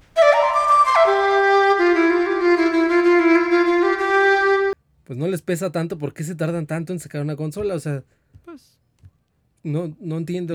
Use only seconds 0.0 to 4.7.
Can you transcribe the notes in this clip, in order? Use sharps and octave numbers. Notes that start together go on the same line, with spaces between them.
E5
D5
A#5
C6
D6
D6
C6
E5
G4
F4
E4
F4
G4
F4
E4
E4
F4
F4
E4
F4
F4
F4
G4
G4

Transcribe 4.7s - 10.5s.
pues no les pesa tanto, ¿por qué se tardan tanto en sacar una consola? O sea, pues, no, no entiendo.